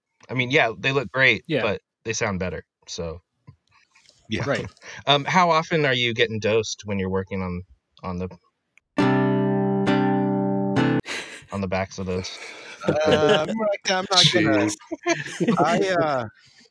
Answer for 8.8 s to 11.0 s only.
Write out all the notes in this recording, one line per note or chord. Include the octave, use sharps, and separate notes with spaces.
C3 G3 D4
C3 G3 D4
C3 E3 A3 D4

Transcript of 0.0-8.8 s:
I mean, yeah, they look great, Yeah. but they sound better. So, Yeah. right um, how often are you getting dosed when you're working on on the